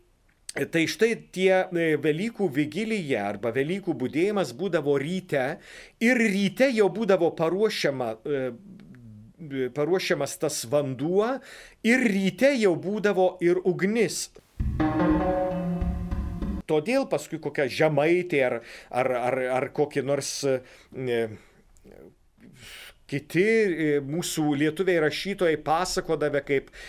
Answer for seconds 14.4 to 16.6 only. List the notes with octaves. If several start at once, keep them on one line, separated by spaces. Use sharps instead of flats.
B2
D#3
F3
F3
F#3
F3
F3
F3
F#3